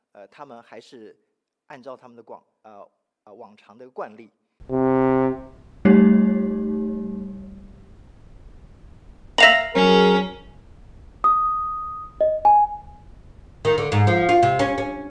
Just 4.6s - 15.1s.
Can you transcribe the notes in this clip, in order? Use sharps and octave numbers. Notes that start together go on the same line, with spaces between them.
C3
G3 A3 D#4 G4 C#5
E5 F5 A#5 A#6 F7 F#7
F#3 C#4 G#4 A#4
D#6
D#5
G#5
D#3
D3
G#2
F3
F4
C3
C#4
C#4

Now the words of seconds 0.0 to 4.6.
呃，他们还是按照他们的广呃呃往常的惯例，